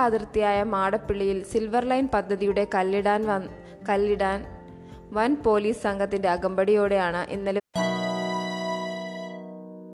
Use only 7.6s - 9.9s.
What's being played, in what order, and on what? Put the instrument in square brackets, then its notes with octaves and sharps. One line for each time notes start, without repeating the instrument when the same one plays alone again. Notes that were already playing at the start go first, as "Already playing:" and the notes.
[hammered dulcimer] B2 D#3 [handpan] F#3 [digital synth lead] E5 [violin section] B5